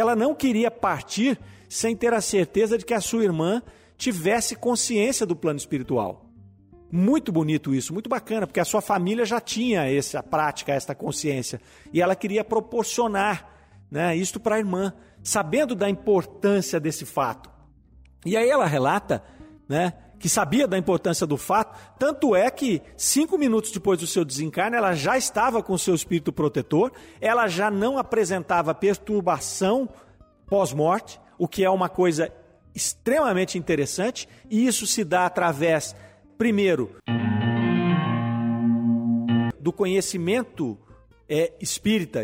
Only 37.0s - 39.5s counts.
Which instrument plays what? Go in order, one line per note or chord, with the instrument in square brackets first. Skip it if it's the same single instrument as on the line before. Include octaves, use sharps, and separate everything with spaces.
[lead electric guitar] A#2
G#2
A#2
G#3
F3
F3
D#3
A#2
A#2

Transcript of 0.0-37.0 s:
ela não queria partir sem ter a certeza de que a sua irmã tivesse consciência do plano espiritual. Muito bonito isso, muito bacana, porque a sua família já tinha essa prática, esta consciência. E ela queria proporcionar né, isto para a irmã, sabendo da importância desse fato. E aí ela relata né, que sabia da importância do fato, tanto é que cinco minutos depois do seu desencarne, ela já estava com seu espírito protetor, ela já não apresentava perturbação pós-morte, o que é uma coisa extremamente interessante, e isso se dá através, primeiro,